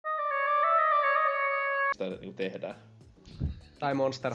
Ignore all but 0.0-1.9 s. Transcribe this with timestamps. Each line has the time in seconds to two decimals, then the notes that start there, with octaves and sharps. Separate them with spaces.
0.05 D#5
0.18 D5
0.31 C#5
0.47 D5
0.63 E5
0.79 D#5
0.91 D5
1.04 C#5
1.16 D#5
1.28 C#5